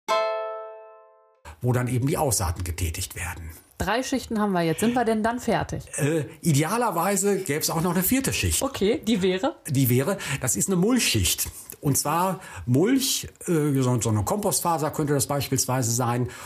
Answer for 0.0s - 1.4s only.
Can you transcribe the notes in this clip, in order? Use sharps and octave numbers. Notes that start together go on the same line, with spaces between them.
A4 C5 E5 C6